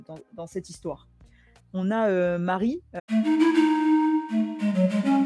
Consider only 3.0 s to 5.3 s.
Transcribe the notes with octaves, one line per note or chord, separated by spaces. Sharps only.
A3
D#4
E4
D#4
A3
G#3
F#3
G#3
C#4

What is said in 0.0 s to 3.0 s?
dans, cette histoire. On a Marie